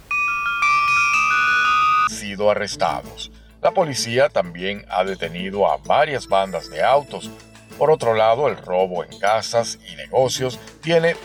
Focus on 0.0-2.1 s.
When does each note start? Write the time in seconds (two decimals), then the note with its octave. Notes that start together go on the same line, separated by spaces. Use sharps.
0.11 D6 D#7
0.28 F6
0.46 F6
0.62 D6 D7
0.79 D6
0.88 D#7
0.97 F6
1.14 D#6 E7
1.31 F#6
1.47 F#6
1.65 D#6
1.82 D#6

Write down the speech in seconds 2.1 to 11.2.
sido arrestados. La policía también ha detenido a varias bandas de autos. Por otro lado, el robo en casas y negocios tiene